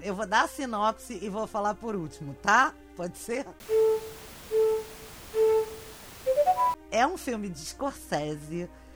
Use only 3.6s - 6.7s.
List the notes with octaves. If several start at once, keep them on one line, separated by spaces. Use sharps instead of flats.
A4
A4
A4
C5
D5
F#5
B5